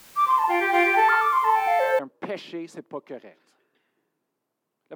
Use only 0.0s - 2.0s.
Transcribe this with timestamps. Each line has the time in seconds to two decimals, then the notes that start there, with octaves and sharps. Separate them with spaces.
0.16 D6
0.28 C6
0.38 A5
0.49 F4 G5
0.61 G4
0.73 F4 G5
0.85 G4
0.96 A4 A5
1.09 F6
1.21 D6
1.33 C6
1.44 A4 A5
1.56 G5
1.67 F5
1.80 C5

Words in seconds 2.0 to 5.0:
un péché, c'est pas correct. Le